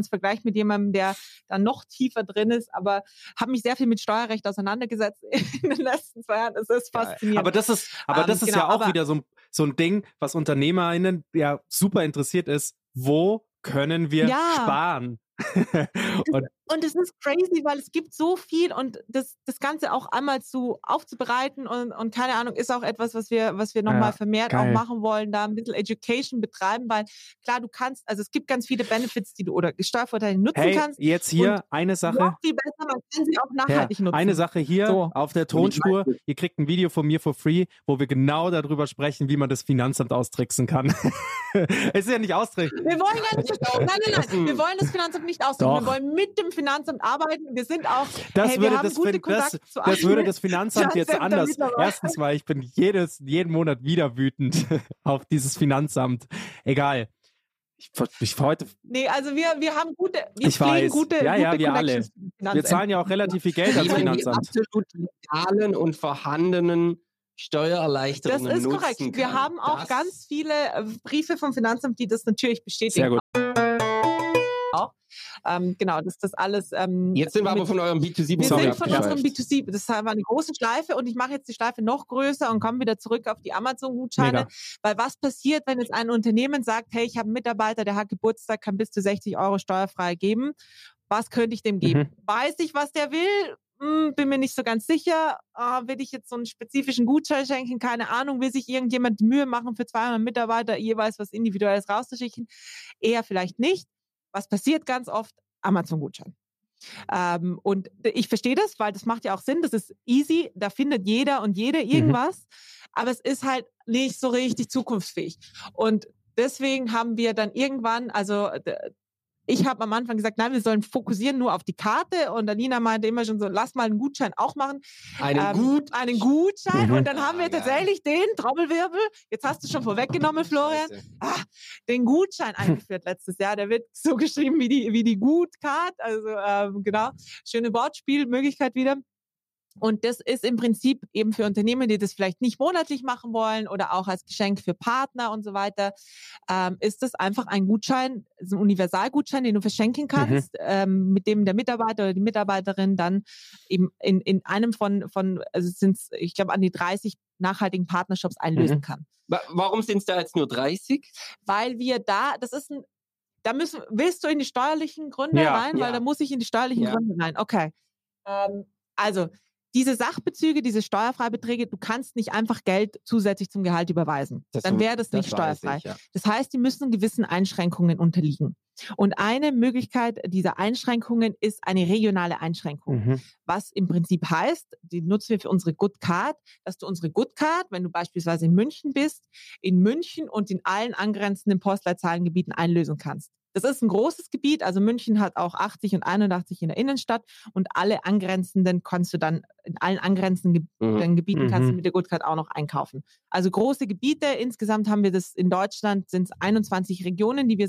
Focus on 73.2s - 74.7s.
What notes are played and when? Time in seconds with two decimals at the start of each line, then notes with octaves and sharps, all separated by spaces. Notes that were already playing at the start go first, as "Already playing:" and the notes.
73.35 B3
73.56 A#3
73.80 A3
74.03 E4
74.19 E4
74.35 B4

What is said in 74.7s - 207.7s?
auch. Ähm, genau, dass das alles. Ähm, Jetzt sind wir aber von eurem B2C wir sind von unserem B2C. Das war eine große Schleife und ich mache jetzt die Schleife noch größer und komme wieder zurück auf die Amazon-Gutscheine. Weil was passiert, wenn jetzt ein Unternehmen sagt, hey, ich habe einen Mitarbeiter, der hat Geburtstag, kann bis zu 60 Euro steuerfrei geben. Was könnte ich dem geben? Mhm. Weiß ich, was der will? Hm, bin mir nicht so ganz sicher. Ah, will ich jetzt so einen spezifischen Gutschein schenken? Keine Ahnung. Will sich irgendjemand Mühe machen, für 200 Mitarbeiter jeweils was Individuelles rauszuschicken? Eher vielleicht nicht. Was passiert ganz oft? Amazon-Gutschein. Ähm, und ich verstehe das, weil das macht ja auch Sinn. Das ist easy. Da findet jeder und jede irgendwas. Aber es ist halt nicht so richtig zukunftsfähig. Und deswegen haben wir dann irgendwann, also ich habe am Anfang gesagt, nein, wir sollen fokussieren nur auf die Karte. Und Alina meinte immer schon so, lass mal einen Gutschein auch machen. einen Ähm, gut Einen Gutschein. Mhm. Und dann haben wir Ah, tatsächlich den Trommelwirbel. Jetzt hast du schon vorweggenommen, Florian ah, den Gutschein eingeführt letztes Jahr. Der wird so geschrieben wie die, wie die Gutcard. Also ähm, genau, schöne Wortspielmöglichkeit wieder. Und das ist im Prinzip eben für Unternehmen, die das vielleicht nicht monatlich machen wollen oder auch als Geschenk für Partner und so weiter, ähm, ist das einfach ein Gutschein, ein Universalgutschein, den du verschenken kannst, ähm, mit dem der Mitarbeiter oder die Mitarbeiterin dann eben in, in einem von, von also es sind ich glaube, an die 30 nachhaltigen Partnershops einlösen Mhm. kann Wa- Warum sind es da jetzt nur 30? weil wir da, das ist ein, da müssen, willst du in die steuerlichen Gründe Ja, rein? Weil ja. da muss ich in die steuerlichen Ja. Gründe rein. Okay. Ähm, also, diese Sachbezüge, diese Steuerfreibeträge, du kannst nicht einfach Geld zusätzlich zum Gehalt überweisen. Dann wäre das, nicht weiß steuerfrei. ich, ja. Das heißt, die müssen gewissen Einschränkungen unterliegen. Und eine Möglichkeit dieser Einschränkungen ist eine regionale Einschränkung Mhm. was im Prinzip heißt, die nutzen wir für unsere Good Card, dass du unsere Good Card, wenn du beispielsweise in München bist, in München und in allen angrenzenden Postleitzahlengebieten einlösen kannst. Das ist ein großes Gebiet, also München hat auch 80 und 81 in der Innenstadt und alle angrenzenden kannst du dann, in allen angrenzenden Ge Mhm. Gebieten kannst du Mhm. mit der Good Card auch noch einkaufen. Also große Gebiete, insgesamt haben wir das in Deutschland, sind es 21 Regionen, die wir